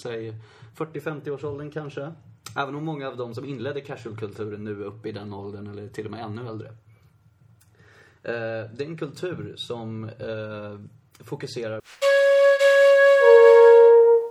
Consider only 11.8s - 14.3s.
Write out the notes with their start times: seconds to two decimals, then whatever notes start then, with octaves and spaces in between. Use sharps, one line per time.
12.02 C#5
12.60 C#5
13.22 A#4